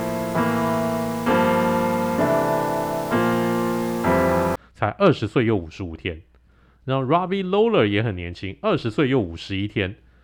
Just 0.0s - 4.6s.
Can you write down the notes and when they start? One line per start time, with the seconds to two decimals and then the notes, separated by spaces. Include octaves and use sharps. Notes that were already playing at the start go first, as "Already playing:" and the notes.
Already playing: A2 F3 A#3 E4
0.34 A2 E3 A#3
1.26 G2 F3 A#3
2.18 C3 E3 A3 D4
3.11 A#2 F3 A#3 F4
4.04 F2 E3 G3 C4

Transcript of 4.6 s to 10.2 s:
才二十岁又五十五天。然后 Robbie Lawler 也很年轻，二十岁又五十一天。